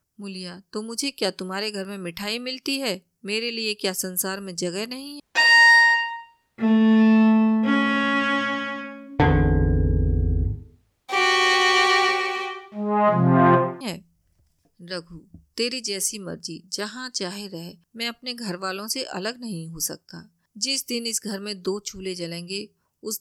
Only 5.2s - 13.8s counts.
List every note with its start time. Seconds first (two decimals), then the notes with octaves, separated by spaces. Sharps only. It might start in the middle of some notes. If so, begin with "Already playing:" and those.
5.36 A#5
6.60 A3
7.65 C#4
9.20 G#1 E2 D3
11.11 F#4 G4
12.74 G#3
13.09 C3 F3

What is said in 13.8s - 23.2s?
है? रघु, तेरी जैसी मर्ज़ी, जहाँ चाहे रहे, मैं अपने घर वालों से अलग नहीं हो सकता। जिस दिन इस घर में दो चूल्हे जलेंगे, उस